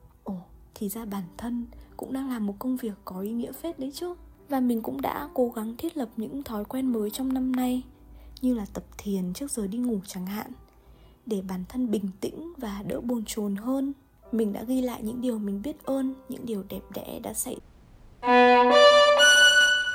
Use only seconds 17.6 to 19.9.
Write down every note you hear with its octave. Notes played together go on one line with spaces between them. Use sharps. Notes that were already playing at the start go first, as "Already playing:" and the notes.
B3
D5
F#6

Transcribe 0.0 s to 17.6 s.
ồ, thì ra bản thân cũng đang làm một công việc có ý nghĩa phết đấy chứ. Và mình cũng đã cố gắng thiết lập những thói quen mới trong năm nay, như là tập thiền trước giờ đi ngủ chẳng hạn, để bản thân bình tĩnh và đỡ bồn chồn hơn. Mình đã ghi lại những điều mình biết ơn, những điều đẹp đẽ đã xảy